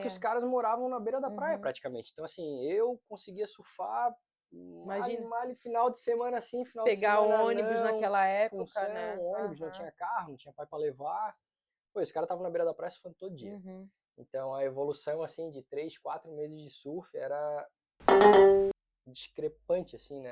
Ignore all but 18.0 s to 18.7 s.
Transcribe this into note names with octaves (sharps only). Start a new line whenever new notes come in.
G3
G#3
G3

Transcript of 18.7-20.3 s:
discrepante assim, né?